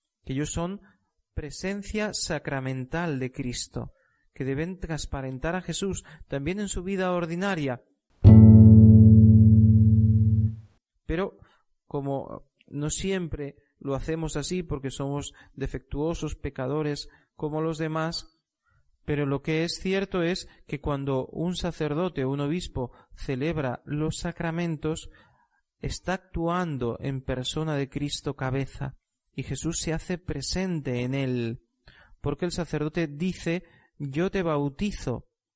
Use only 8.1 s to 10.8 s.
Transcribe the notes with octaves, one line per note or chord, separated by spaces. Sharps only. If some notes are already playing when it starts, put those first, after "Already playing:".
F#2 A2 A3